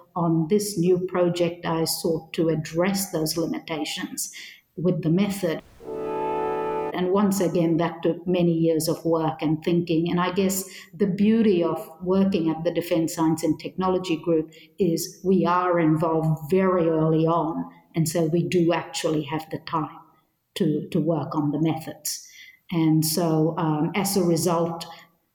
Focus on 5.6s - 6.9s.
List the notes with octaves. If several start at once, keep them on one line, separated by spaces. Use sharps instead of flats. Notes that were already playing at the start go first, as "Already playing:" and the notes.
A2 E3 B3 D4 F#4 A4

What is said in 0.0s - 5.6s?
on this new project, I sought to address those limitations with the method.